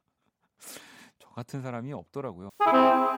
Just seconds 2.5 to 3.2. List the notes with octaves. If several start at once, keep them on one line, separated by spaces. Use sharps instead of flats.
G#4
E4
C4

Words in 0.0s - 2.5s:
저 같은 사람이 없더라고요.